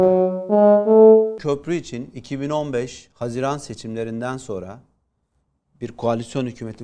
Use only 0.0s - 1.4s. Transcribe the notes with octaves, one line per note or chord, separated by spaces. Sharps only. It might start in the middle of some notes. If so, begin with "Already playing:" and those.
Already playing: F#3
G#3
A3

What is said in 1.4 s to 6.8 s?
köprü için 2015 Haziran seçimlerinden sonra bir koalisyon hükümeti